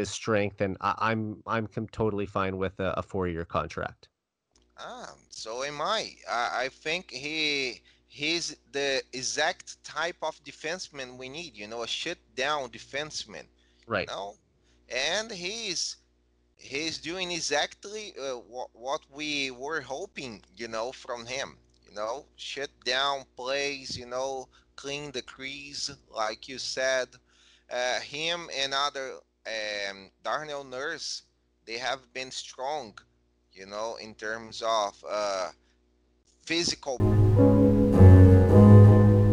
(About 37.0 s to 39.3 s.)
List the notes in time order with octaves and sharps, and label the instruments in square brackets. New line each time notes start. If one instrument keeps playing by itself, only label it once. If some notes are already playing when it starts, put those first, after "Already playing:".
Already playing: [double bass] G#2 [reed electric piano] B2 G#3 D#4 F#4
[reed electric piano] G#3 C#4 B4
[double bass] F#2
[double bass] G#2 [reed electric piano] G#3 D#4 F#4 B4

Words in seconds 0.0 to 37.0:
his strength, and I, am I'm, I'm totally fine with a, a four year contract. Ah, so am I. I. I think he he's the exact type of defenseman we need. You know, a shut down defenseman. Right. You know? and he's he's doing exactly uh, what, what we were hoping. You know, from him. You know, shut down plays. You know, clean the crease, like you said. Uh, him and other um, Darnell Nurse, they have been strong. You know, in terms of uh, physical